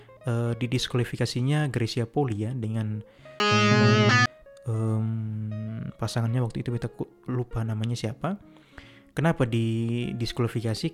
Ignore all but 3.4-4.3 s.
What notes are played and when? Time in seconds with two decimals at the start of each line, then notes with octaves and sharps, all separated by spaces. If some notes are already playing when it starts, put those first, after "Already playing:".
Already playing: G#3
3.51 A2
3.71 B2
3.81 A2
4.09 B3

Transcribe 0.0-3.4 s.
uh, didiskualifikasinya Gracia Poli ya dengan